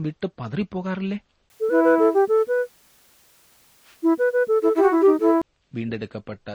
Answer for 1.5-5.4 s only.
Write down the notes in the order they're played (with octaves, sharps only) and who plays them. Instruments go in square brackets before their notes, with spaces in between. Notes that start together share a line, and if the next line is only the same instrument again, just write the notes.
[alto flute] A4
[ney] E4 [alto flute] B4
[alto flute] B4
A4
G4
A4
B4
E4
B4
B4
A4
[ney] E4 [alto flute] A4
[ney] E4
[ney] F#4 [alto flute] G4
[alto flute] E4
[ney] G4
[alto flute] D#4
[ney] E4 [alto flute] A4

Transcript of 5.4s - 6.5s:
വീണ്ടെടുക്കപ്പെട്ട